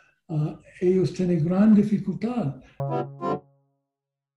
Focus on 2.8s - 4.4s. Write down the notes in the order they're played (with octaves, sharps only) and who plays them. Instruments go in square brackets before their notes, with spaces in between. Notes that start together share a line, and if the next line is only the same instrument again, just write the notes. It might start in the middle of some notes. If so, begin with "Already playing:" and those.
Already playing: [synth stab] C#3
[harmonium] A#2 G3 B3 E4
F#2 D3 G3 C4 F4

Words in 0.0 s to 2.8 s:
uh, ellos tienen gran dificultad,